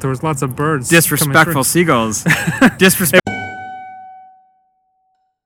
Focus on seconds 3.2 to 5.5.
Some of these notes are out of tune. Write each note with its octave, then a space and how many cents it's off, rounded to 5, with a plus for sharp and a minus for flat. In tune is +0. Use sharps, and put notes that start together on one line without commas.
F#5 +30